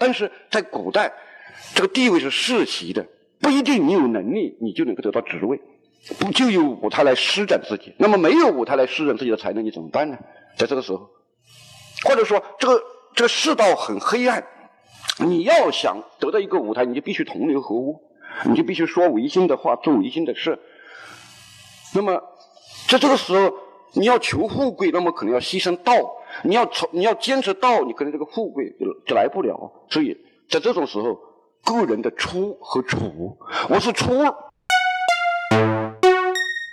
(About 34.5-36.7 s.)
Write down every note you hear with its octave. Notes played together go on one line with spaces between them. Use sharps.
F#5
F5
A2
F#4
A#6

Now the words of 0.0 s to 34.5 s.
但是在古代，这个地位是世袭的，不一定你有能力，你就能够得到职位，不就有舞台来施展自己。那么没有舞台来施展自己的才能，你怎么办呢？在这个时候。或者说，这个这个世道很黑暗，你要想得到一个舞台，你就必须同流合污，你就必须说违心的话，做违心的事。那么，在这个时候，你要求富贵，那么可能要牺牲道；你要从你要坚持到，你可能这个富贵就就来不了。所以在这种时候，个人的出和处，我是出